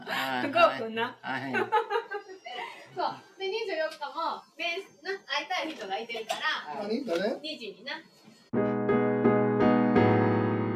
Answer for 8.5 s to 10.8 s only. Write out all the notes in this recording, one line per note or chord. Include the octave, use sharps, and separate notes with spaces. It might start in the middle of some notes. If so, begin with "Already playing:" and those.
B2 G#3 B3 D#4 G#4
B2 G#3 B3 D#4 G#4
B2 G#3 B3 D#4 G#4
B2 G#3 B3 D#4 G#4
A2 F#3 B3 D#4 G#4